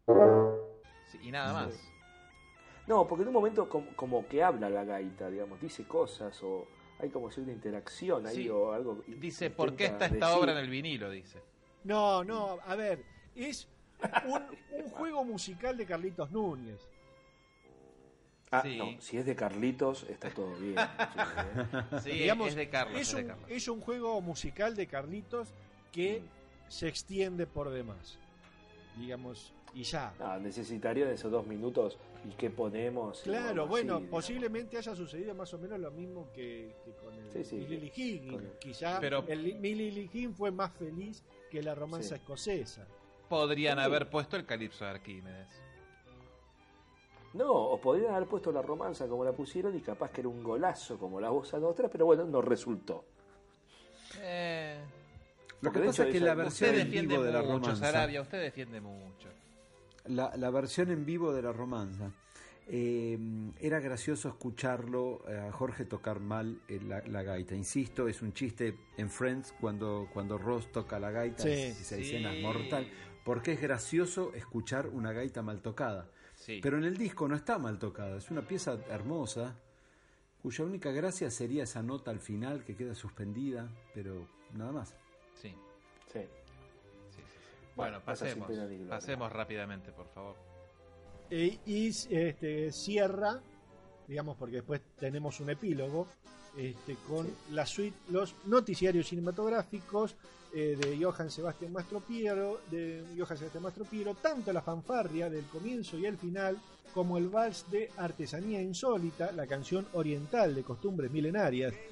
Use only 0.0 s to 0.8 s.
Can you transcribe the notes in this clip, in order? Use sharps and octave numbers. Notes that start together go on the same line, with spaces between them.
A#2
G2
G#3
A2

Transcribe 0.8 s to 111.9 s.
Sí, y nada más. No, porque en un momento como, como que habla la gaita, digamos, dice cosas o hay como si una interacción ahí Sí. o algo. Dice, ¿por qué está esta decir. obra en el vinilo? Dice. No, no, a ver, es un, un juego musical de Carlitos Núñez. Ah, Sí. no, si es de Carlitos está todo bien. chicos, ¿eh? Sí, Digamos, es de Carlos. es es de un, Carlos. es un juego musical de Carlitos que se extiende por demás. Digamos, y ya. No, necesitarían esos dos minutos y qué ponemos. Claro, bueno, así, digamos. posiblemente haya sucedido más o menos lo mismo que, que con el Sí, sí, con el- Quizá Pero- el Mi Lily Higgins fue más feliz que la romanza Sí. escocesa. Podrían Sí. haber puesto el calipso de Arquímedes. No, o podrían haber puesto la romanza como la pusieron y capaz que era un golazo como la voz otra, pero bueno, no resultó. Eh, Lo que pasa hecho es que la versión en vivo de la mucho, romanza, Sarabia, usted defiende mucho. la, la versión en vivo de la romanza, eh, era gracioso escucharlo eh, a Jorge tocar mal eh, la, la gaita. Insisto, es un chiste en Friends cuando, cuando Ross toca la gaita, Sí. y esa escena es Sí. mortal, porque es gracioso escuchar una gaita mal tocada. Sí. Pero en el disco no está mal tocada, es una pieza hermosa, cuya única gracia sería esa nota al final que queda suspendida, pero nada más. Sí. Sí. Bueno, pasa sin pasemos, pasemos rápidamente, por favor. E- y este, cierra, digamos, porque después tenemos un epílogo, este, con la suite, los noticiarios cinematográficos eh, de Johann Sebastian Mastropiero, de Johann tanto la fanfarria del comienzo y el final, como el vals de Artesanía Insólita, la canción oriental de costumbres milenarias,